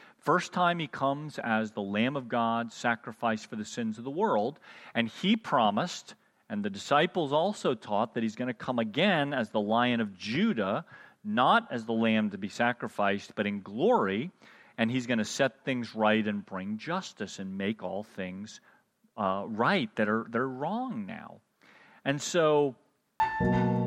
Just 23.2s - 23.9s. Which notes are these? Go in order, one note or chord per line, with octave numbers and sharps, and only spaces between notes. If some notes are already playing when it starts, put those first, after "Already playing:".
Already playing: A5
B2 F#3 A#3